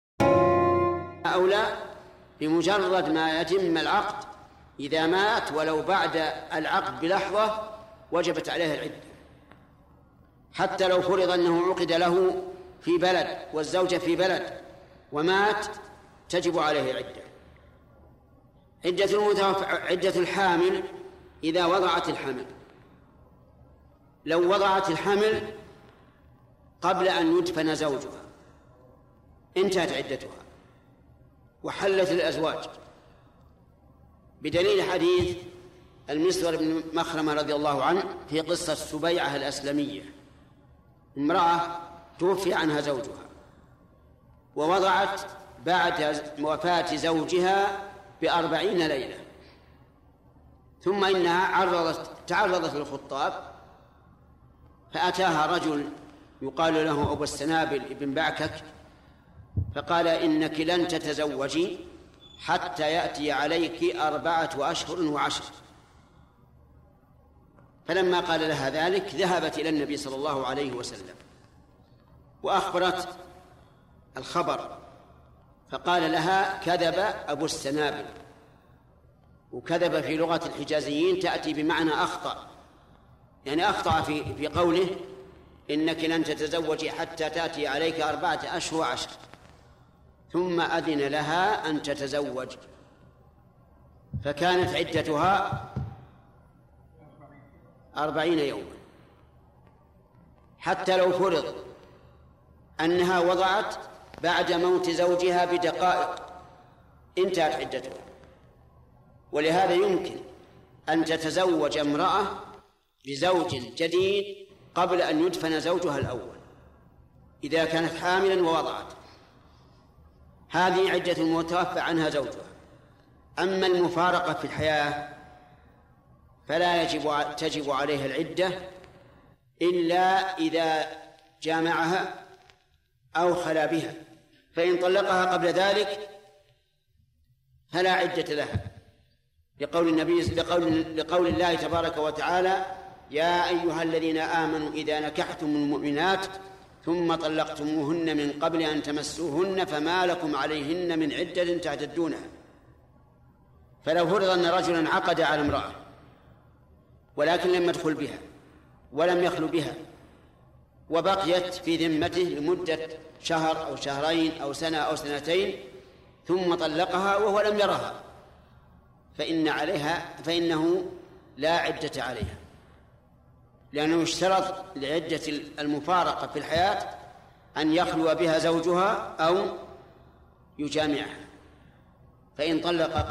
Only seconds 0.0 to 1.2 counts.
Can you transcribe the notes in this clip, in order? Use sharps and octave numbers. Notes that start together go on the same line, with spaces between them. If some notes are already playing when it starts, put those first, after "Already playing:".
F#2 B2 D#3 C#4 E4 F4